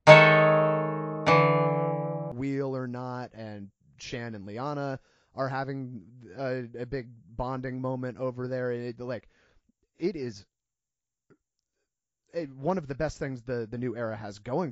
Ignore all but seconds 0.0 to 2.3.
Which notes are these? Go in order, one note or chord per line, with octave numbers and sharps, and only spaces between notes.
D#3 G#3 D#4 A4 C#5 E5
D3 E3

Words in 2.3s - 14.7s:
wheel or not. And Shan and Liana are having a, a big bonding moment over there. It, like, it is it, one of the best things the the new era has going